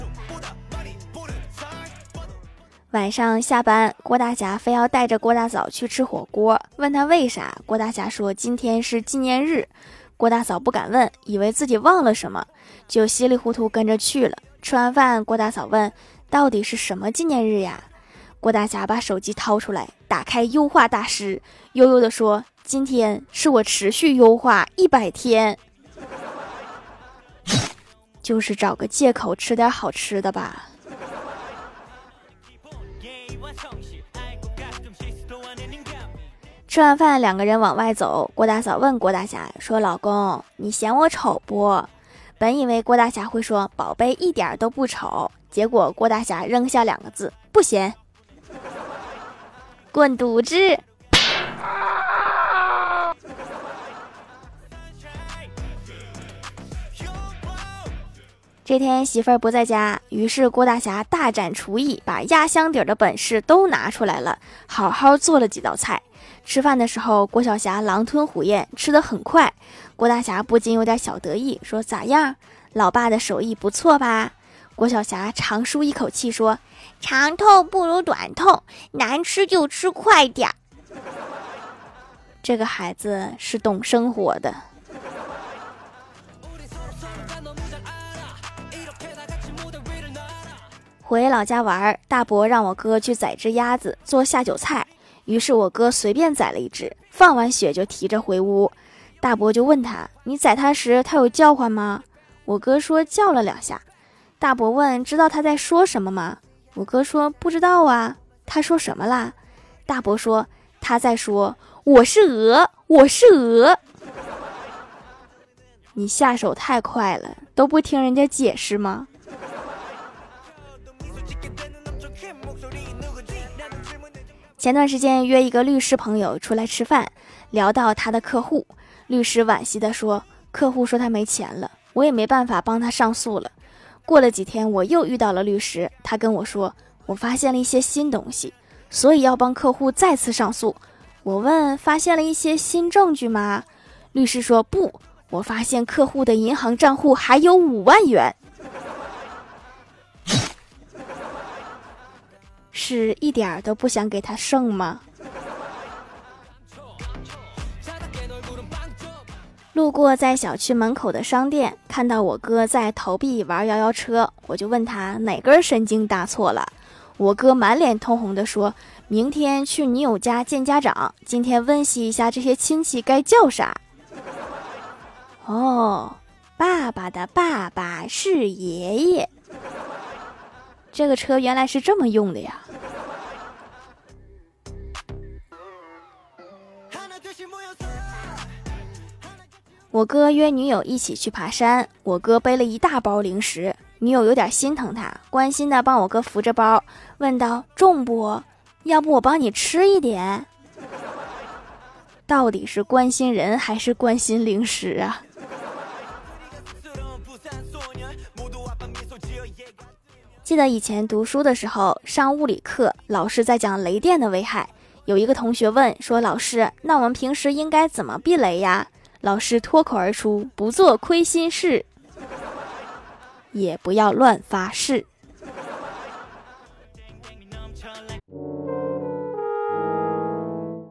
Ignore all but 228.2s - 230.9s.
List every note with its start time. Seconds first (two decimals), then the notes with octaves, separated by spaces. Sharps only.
228.30 F#2 D3 F#3
228.65 A#4 C5
228.99 A4 B4
229.34 G#4 A#4
229.70 G#2 E3 A3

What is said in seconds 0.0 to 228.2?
晚上下班，郭大侠非要带着郭大嫂去吃火锅，问他为啥？郭大侠说今天是纪念日。郭大嫂不敢问，以为自己忘了什么，就稀里糊涂跟着去了。吃完饭，郭大嫂问：“到底是什么纪念日呀？”郭大侠把手机掏出来，打开优化大师，悠悠地说：“今天是我持续优化一百天，就是找个借口吃点好吃的吧。”吃完饭，两个人往外走。郭大嫂问郭大侠说：“老公，你嫌我丑不？”本以为郭大侠会说“宝贝一点都不丑”，结果郭大侠扔下两个字：“不嫌。”滚犊子！这天媳妇儿不在家，于是郭大侠大展厨艺，把压箱底的本事都拿出来了，好好做了几道菜。吃饭的时候，郭晓霞狼吞虎咽，吃得很快。郭大侠不禁有点小得意，说：“咋样，老爸的手艺不错吧？”郭晓霞长舒一口气，说：“长痛不如短痛，难吃就吃快点。”这个孩子是懂生活的。回老家玩，大伯让我哥去宰只鸭子做下酒菜，于是我哥随便宰了一只，放完血就提着回屋。大伯就问他：“你宰它时，它有叫唤吗？”我哥说：“叫了两下。”大伯问：“知道他在说什么吗？”我哥说：“不知道啊。”他说什么啦？大伯说：“他在说我是鹅，我是鹅。”你下手太快了，都不听人家解释吗？前段时间约一个律师朋友出来吃饭，聊到他的客户。律师惋惜地说：“客户说他没钱了，我也没办法帮他上诉了。”过了几天，我又遇到了律师，他跟我说：“我发现了一些新东西，所以要帮客户再次上诉。”我问：“发现了一些新证据吗？”律师说：“不，我发现客户的银行账户还有五万元，是一点儿都不想给他剩吗？”路过在小区门口的商店，看到我哥在投币玩摇摇车，我就问他哪根神经搭错了。我哥满脸通红的说：“明天去女友家见家长，今天温习一下这些亲戚该叫啥。”哦，爸爸的爸爸是爷爷，这个车原来是这么用的呀。我哥约女友一起去爬山，我哥背了一大包零食，女友有点心疼他，关心的帮我哥扶着包，问道：“重不？要不我帮你吃一点？”到底是关心人还是关心零食啊？记得以前读书的时候，上物理课，老师在讲雷电的危害，有一个同学问说：“老师，那我们平时应该怎么避雷呀？”老师脱口而出：“不做亏心事，也不要乱发誓。”